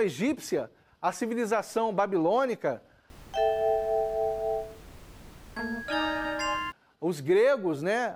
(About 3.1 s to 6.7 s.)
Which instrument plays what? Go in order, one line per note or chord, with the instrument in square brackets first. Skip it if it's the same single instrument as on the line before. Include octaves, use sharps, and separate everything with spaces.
[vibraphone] A4 E5 G5
[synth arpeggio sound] A3 A#3 [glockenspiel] G#6
[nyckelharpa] D#4 A#5 [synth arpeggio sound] D5 G#5 G6 [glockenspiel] F6 A6
[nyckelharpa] C6 [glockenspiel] A6 C7 F7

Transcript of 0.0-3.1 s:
egípcia, a civilização babilônica,